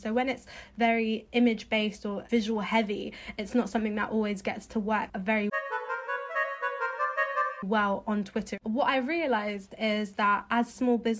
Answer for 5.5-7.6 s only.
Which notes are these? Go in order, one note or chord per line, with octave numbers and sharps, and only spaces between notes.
C#5 D#5
A4 B4
A#4 C5
B4 C#5
E5
C#5 D#5
B4 C#5
A#4 C5
C5 D5
C#5 D#5
C5 D5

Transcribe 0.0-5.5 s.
So when it's very image based or visual heavy, it's not something that always gets to work very